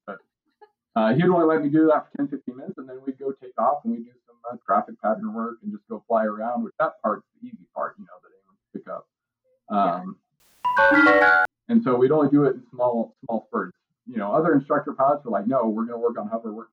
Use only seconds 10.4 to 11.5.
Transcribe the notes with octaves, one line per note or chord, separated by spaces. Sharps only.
B5
C#5 A5 C#6 F#6 G6
D4 D#4 F6 B6
B4 D5 F#5 C#6 A#6 B6
F#5 G#5 F6 F#6 G#6